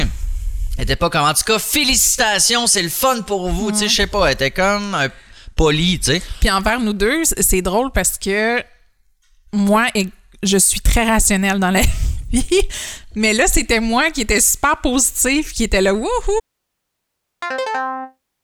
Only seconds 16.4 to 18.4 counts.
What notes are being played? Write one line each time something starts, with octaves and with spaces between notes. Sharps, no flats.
F4
C4
C5
A4
C4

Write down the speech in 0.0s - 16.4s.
fin était pas comme en tout cas félicitations c'est le fun pour vous tu sais je sais pas elle était comme un poli tu sais Puis envers nous deux, c'est drôle parce que moi, je suis très rationnelle dans la vie. Mais là, c'était moi qui était super positif, qui était là, wouhou,